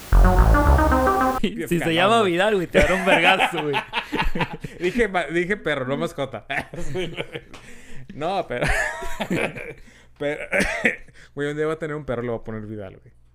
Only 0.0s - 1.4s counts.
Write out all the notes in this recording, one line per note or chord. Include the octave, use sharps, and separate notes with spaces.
F#1
F#3
A1
D4
C#2
D#4
C4
G4
C4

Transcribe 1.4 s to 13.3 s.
si se llama. Vidal, güey, te dará un vergazo, güey. dije, dije perro, no mascota. no, pero. pero. Güey, un día va a tener un perro, le voy a poner Vidal, güey.